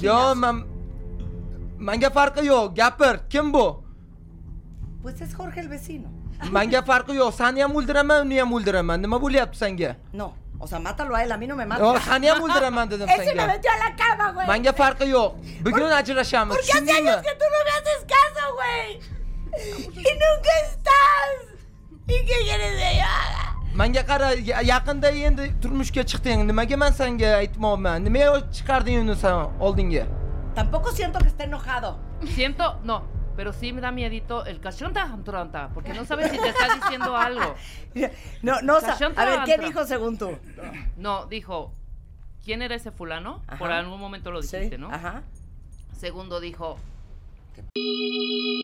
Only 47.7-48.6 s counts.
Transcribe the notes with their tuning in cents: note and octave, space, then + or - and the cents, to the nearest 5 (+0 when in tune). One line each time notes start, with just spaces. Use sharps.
B3 +0 G#4 +0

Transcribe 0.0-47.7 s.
Yo, man... Manga farkı yok. Gapir. Kim bu? Pues es Jorge el vecino. Manga farqi yo'q. Seni ham o'ldiraman, uni ham o'ldiraman. Nima bo'lyapti senga? No, o sea, mátalo a él, a mí no me mata. Yo, seni ham o'ldiraman dedim Ese me senga. metió a la cama, güey. Menga farqi yo'q. Bugun ajrashamiz. Porque hace años que tú no me haces caso, güey. Y nunca estás. ¿Y qué quieres haga? Menga qara, ya- yaqinda endi turmushga chiqding. Nimaga men senga aytmoqman? Nimaga chiqarding uni sen oldinga? Tampoco siento que esté enojado. Siento, no, pero sí me da miedito el cachonta antronta, porque no sabes si te está diciendo algo. No, no, Cachonta a ver, ¿qué dijo según tú? No, dijo, ¿quién era ese fulano? Por Ajá. algún momento lo dijiste, Sí, ¿no? ajá. Segundo dijo,